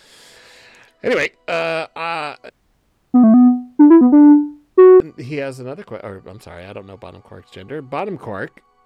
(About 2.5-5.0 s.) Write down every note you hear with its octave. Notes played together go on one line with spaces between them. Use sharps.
B3
A3
B3
D4
E4
B3
D4
F#4